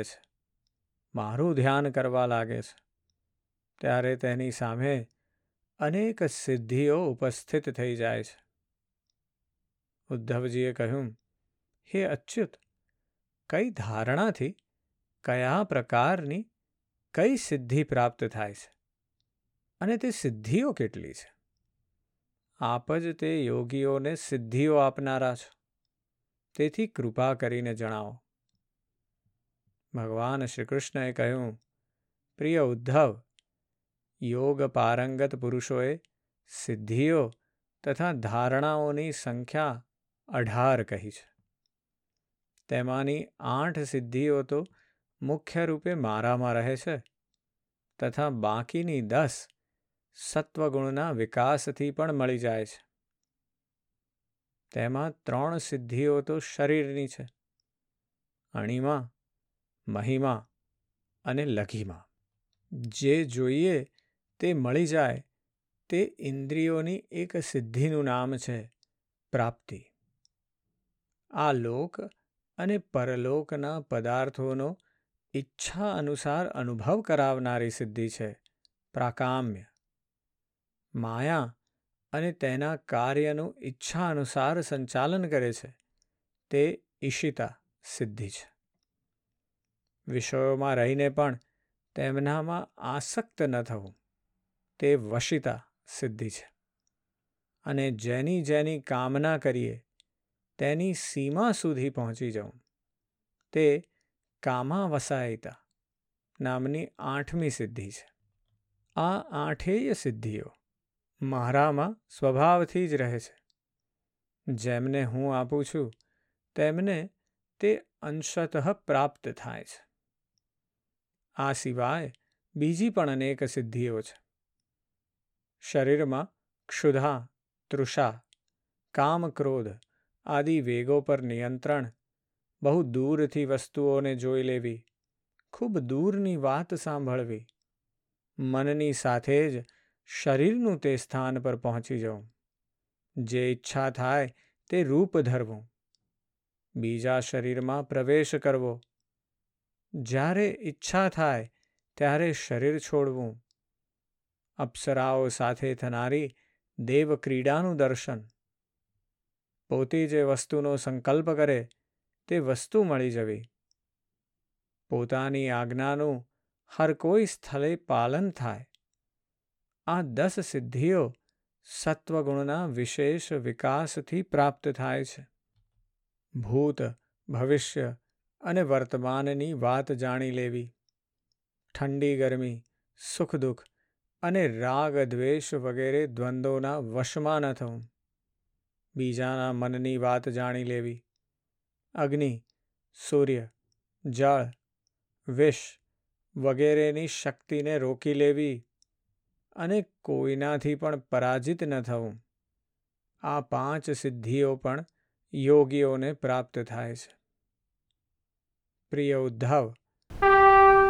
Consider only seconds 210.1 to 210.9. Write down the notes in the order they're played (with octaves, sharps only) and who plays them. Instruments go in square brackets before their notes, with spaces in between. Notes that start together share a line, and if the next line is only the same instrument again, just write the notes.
[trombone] G4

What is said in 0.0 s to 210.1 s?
છે. મારું ધ્યાન કરવા લાગે છે. ત્યારે તેની સામે અનેક સિદ્ધિઓ ઉપસ્થિત થઈ જાય છે. ઉદ્ધવજીએ કહ્યું, હે અચ્યુત, કઈ ધારણાથી, કયા પ્રકારની, કઈ સિદ્ધિ પ્રાપ્ત થાય છે? અને તે સિદ્ધિઓ કેટલી છે? આપ જ તે યોગીઓને સિદ્ધિઓ આપનારા છો. તેથી કૃપા કરીને જણાવો. ભગવાન શ્રીકૃષ્ણએ કહ્યું, પ્રિય ઉદ્ધવ યોગ પારંગત પુરુષોએ સિદ્ધિઓ તથા ધારણાઓની સંખ્યા અઢાર કહી છે. તેમાંની આઠ સિદ્ધિઓ તો મુખ્ય રૂપે મારામાં રહે છે તથા બાકીની દસ સત્વગુણના વિકાસથી પણ મળી જાય છે. તેમાં ત્રણ સિદ્ધિઓ તો શરીરની છે. અણીમાં મહિમા અને લઘિમા. જે જોઈએ તે મળી જાય તે ઇન્દ્રિયોની એક સિદ્ધિનું નામ છે પ્રાપ્તિ. આ લોક અને પરલોકના પદાર્થોનો ઈચ્છા અનુસાર અનુભવ કરાવનારી સિદ્ધિ છે પ્રાકામ્ય. માયા અને તેના કાર્યનું ઈચ્છા અનુસાર સંચાલન કરે છે તે ઈશિતા સિદ્ધિ છે. વિષયોમાં રહીને પણ તેમનામાં આસક્ત ન થવું. તે વશિતા સિદ્ધિ છે. અને જેની જેની કામના કરીએ, તેની સીમા સુધી પહોંચી જવું તે કામાવસાયિતા નામની આઠમી સિદ્ધિ છે. આ આઠેય સિદ્ધિઓ મારામાં સ્વભાવથી જ રહે છે. જેમને હું આપું છું, તેમને તે અંશતઃ પ્રાપ્ત થાય છે. આ સિવાય બીજી પણ અનેક સિદ્ધિઓ છે. શરીરમાં ક્ષુધા, તૃષા કામ ક્રોધ આદિ વેગો પર નિયંત્રણ, બહુ દૂરથી વસ્તુઓને જોઈ લેવી, ખૂબ દૂરની વાત સાંભળવી, મનની સાથે જ શરીરનું તે સ્થાન પર પહોંચી જવું, જે ઈચ્છા થાય તે રૂપ ધરવું, બીજા શરીરમાં પ્રવેશ કરવો જ્યારે ઈચ્છા થાય ત્યારે શરીર છોડવું. અપ્સરાઓ સાથે થનારી દેવક્રીડાનું દર્શન. પોતે જે વસ્તુનો સંકલ્પ કરે તે વસ્તુ મળી જવી. પોતાની આજ્ઞાનું હર કોઈ સ્થળે પાલન થાય. આ દસ સિદ્ધિઓ સત્વગુણના વિશેષ વિકાસથી પ્રાપ્ત થાય છે. ભૂત ભવિષ્ય અને વર્તમાનની વાત જાણી લેવી. ઠંડી, ગરમી, સુખ, દુઃખ અને રાગ, દ્વેષ વગેરે દ્વંદ્વોના વશમાં ન થવું. બીજાના મનની વાત જાણી લેવી. અગ્નિ, સૂર્ય, જળ, વિષ વગેરેની શક્તિને રોકી લેવી અને કોઈનાથી પણ પરાજિત ન થવું. આ પાંચ સિદ્ધિઓ પણ યોગીઓને પ્રાપ્ત થાય છે. પ્રિય ઉદ્ધવ,